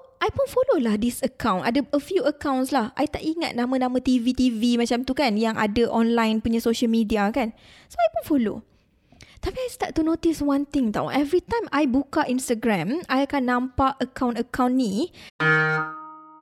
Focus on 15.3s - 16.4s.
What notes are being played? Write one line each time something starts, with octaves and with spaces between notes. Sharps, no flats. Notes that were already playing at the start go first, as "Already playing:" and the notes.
D#3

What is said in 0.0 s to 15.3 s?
I pun follow lah this account. Ada a few accounts lah. I tak ingat nama-nama TV-TV macam tu kan Yang ada online punya social media kan. So I pun follow. Tapi I start to notice one thing tau. Every time I buka Instagram, I akan nampak account-account ni